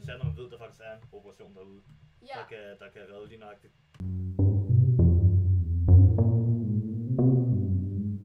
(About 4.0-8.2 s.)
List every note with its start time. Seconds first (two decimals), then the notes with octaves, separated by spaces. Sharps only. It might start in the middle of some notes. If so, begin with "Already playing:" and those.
Already playing: F#2
4.39 G2
4.48 G#2
4.56 G2
4.69 B2
4.79 C3
4.89 B2
4.99 F2
5.18 G2
5.29 F#2
5.59 E2
5.74 F2
5.88 F#2
5.98 G2
6.08 A2
6.18 A#2
6.42 A2
6.47 A#2
6.63 G#2
6.78 A2
6.92 A#2
7.07 C3
7.19 B2
7.22 C3
7.37 B2
7.52 G2
7.67 F#2
7.82 G2
7.97 G#2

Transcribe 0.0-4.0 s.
Især når man ved, at der faktisk er en operation derude, Ja, der, kan, der kan redde lige nøjagtigt